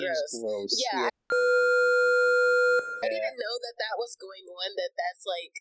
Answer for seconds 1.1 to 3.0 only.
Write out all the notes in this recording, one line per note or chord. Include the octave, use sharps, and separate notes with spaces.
B4 F6